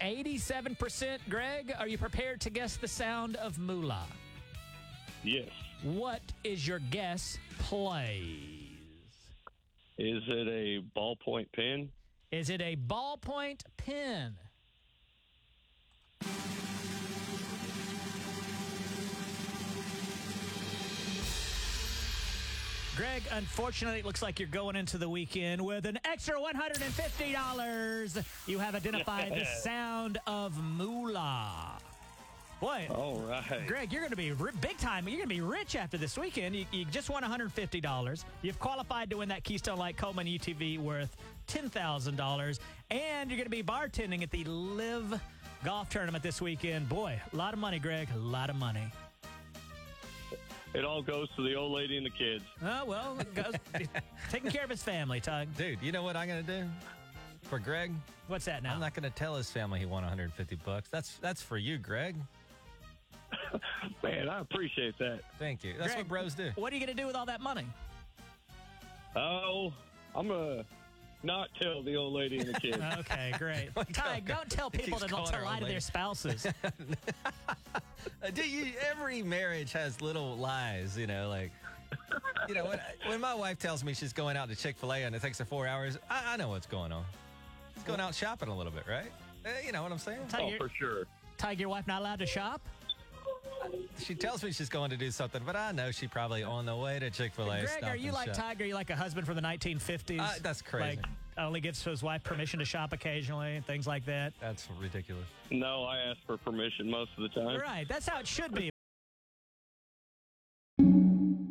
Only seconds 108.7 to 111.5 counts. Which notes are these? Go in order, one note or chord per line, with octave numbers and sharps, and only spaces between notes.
F#3 C#4 D4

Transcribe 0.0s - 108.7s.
87%. Greg, are you prepared to guess the sound of moolah? Yes. What is your guess, please? Is it a ballpoint pen? Is it a ballpoint pen? Greg, unfortunately, it looks like you're going into the weekend with an extra $150. You have identified the sound of moolah. Boy, All right. Greg, you're going to be ri- big time. You're going to be rich after this weekend. You, you just won $150. You've qualified to win that Keystone Light Coleman UTV worth $10,000. And you're going to be bartending at the LIV Golf Tournament this weekend. Boy, a lot of money, Greg. A lot of money. It all goes to the old lady and the kids. Oh, well, it goes, taking care of his family, Tug. Dude, you know what I'm going to do? For Greg, What's that now? I'm not going to tell his family he won 150 bucks. That's that's for you, Greg. Man, I appreciate that. Thank you. That's Greg, what bros do. What are you going to do with all that money? Oh, I'm going to not tell the old lady and the kids. Okay, great. Tig, don't tell people keeps to, calling to lie to their spouses. Do you, every marriage has little lies, you know, like, you know, when, when my wife tells me she's going out to Chick fil A and it takes her four hours, I, I know what's going on. She's going out shopping a little bit, right? Uh, you know what I'm saying? Tig, oh, for sure. Tig, your wife not allowed to shop? She tells me she's going to do something, but I know she probably on the way to Chick fil A. Greg, are you like Tiger? Are you like a husband from the 1950s? Uh, that's crazy. Like, only gives his wife permission to shop occasionally and things like that. That's ridiculous. No, I ask for permission most of the time. Right, that's how it should be.